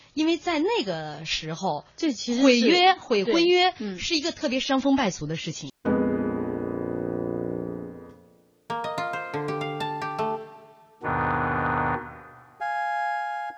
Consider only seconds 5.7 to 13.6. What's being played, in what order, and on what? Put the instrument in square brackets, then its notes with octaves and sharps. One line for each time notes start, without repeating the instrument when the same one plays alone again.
[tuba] A#1 [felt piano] F2 G#3 B3
[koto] A#3
D#5
F4
C5
D3
G4
F5
A5
G4
A3
[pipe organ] D#2 G#2 B2 D#3 B3 D4
[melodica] F5 G#5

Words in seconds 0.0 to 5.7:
因为在那个时候，这其实毁约、毁婚约是一个特别伤风败俗的事情。